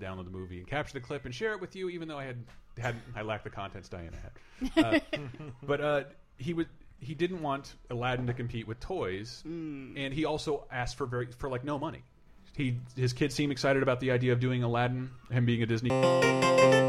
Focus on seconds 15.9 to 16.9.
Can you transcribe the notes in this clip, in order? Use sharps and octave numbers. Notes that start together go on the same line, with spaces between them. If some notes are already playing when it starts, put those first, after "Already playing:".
Already playing: C3
F3
C3 A#4
F3 C5
C5
C3
A4